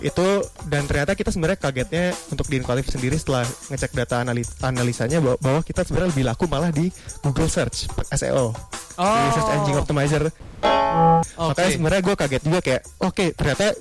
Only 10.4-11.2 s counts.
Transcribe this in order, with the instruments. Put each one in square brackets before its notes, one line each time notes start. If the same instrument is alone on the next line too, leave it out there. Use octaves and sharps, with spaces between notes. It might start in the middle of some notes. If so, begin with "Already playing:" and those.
[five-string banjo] G#3 A3 C#4
[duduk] E3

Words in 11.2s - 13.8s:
Makanya Oke. sebenarnya gue kaget juga kayak, oke ternyata